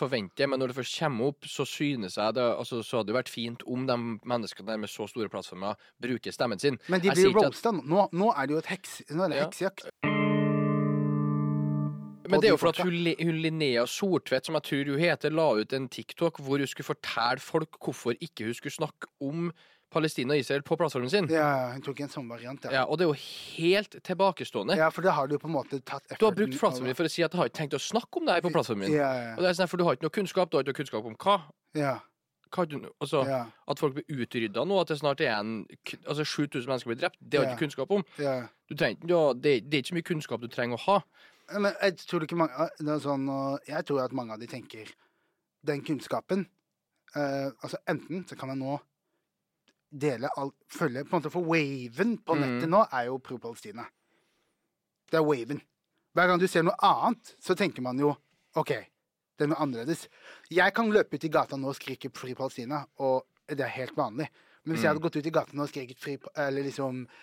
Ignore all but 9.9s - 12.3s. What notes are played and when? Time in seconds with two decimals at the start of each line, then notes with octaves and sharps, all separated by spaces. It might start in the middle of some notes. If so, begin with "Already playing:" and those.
10.04 D3 G#3 C6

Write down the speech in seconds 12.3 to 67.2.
Men det er jo for at hun, hun Linnea Sortvedt, som jeg tror hun heter, la ut en TikTok hvor hun skulle fortelle folk hvorfor ikke hun skulle snakke om Palestina og Israel på plattformen sin. Ja, hun tok en sånn variant, ja. Ja, og det er jo helt tilbakestående. Ja, for det har du jo på en måte tatt Du har brukt plattformen din for å si at jeg har ikke tenkt å snakke om det her på plattformen min. Ja, ja, Og det er sånn, For du har ikke noe kunnskap, du har ikke noe kunnskap om hva. ja. hva du, altså, Ja. At folk blir utrydda nå, at det snart er en Altså 7000 mennesker blir drept, det har du ikke kunnskap om. ja. Du trenger ikke, det, det er ikke så mye kunnskap du trenger å ha. Men jeg tror ikke mange det er sånn, Jeg tror at mange av de tenker Den kunnskapen eh, Altså enten så kan jeg nå dele all Følge på en måte For waven på nettet nå er jo pro-Palestina. Det er waven. Hver gang du ser noe annet, så tenker man jo OK, det er annerledes. Jeg kan løpe ut i gata nå og skrike 'Fri Palestina', og det er helt vanlig. Men hvis jeg hadde gått ut i gata nå og skriket fri, eller liksom